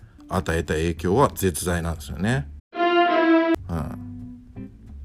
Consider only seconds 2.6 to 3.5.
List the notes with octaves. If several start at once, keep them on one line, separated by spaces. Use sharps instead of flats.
F4
E4